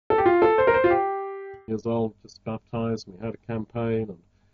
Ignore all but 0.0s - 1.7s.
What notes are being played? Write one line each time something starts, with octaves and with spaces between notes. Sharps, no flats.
A4
G4
F4
A4
C5
A#4
C5
F4
G4